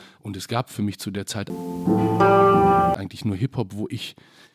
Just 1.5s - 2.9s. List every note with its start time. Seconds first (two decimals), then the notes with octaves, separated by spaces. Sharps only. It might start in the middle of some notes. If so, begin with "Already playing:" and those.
Already playing: F3 A3 C4
1.86 A2 F3 A3
2.20 G3
2.54 E2 C3 F3 C4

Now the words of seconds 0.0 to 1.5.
Und es gab für mich zu der Zeit